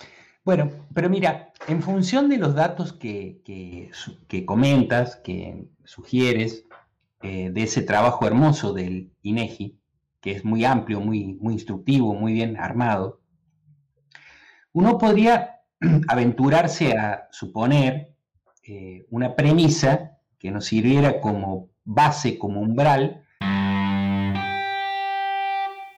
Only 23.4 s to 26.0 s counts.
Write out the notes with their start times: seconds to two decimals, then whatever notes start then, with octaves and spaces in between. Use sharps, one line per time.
23.41 G2
24.35 G4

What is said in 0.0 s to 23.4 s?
Bueno, pero mira, en función de los datos que, comentas, que sugieres, eh, de ese trabajo hermoso del INEGI, que es muy amplio, muy, muy instructivo, muy bien armado, uno podría aventurarse a suponer eh, una premisa que nos sirviera como base, como umbral